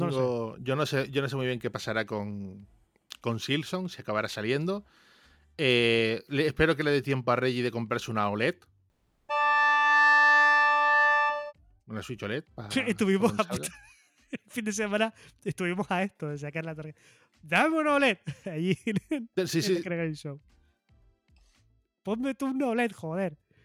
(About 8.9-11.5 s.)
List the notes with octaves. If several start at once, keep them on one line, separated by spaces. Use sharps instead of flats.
D5 A5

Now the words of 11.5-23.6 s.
Una Switch OLED. para- Sí, estuvimos a el fin de semana estuvimos a esto de sacar la tarjeta. Dame un OLED allí en Sí, el sí. Show. Ponme tú un OLED, joder.